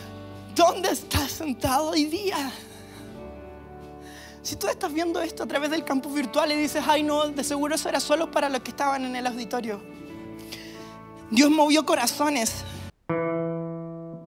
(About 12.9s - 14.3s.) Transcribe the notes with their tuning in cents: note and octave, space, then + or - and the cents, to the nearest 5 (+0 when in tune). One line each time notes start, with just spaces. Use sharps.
E3 +10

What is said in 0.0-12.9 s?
¿Dónde estás sentado hoy día? Si tú estás viendo esto a través del campus virtual y dices, ay no, de seguro eso era solo para los que estaban en el auditorio. Dios movió corazones